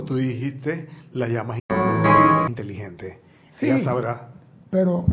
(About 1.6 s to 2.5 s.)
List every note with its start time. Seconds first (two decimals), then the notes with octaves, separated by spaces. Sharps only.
1.70 A2 F#3
1.87 E3
2.04 D#3 G#3 C#4 E4 G#4
2.21 E3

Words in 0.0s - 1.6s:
tú dijiste, la llama es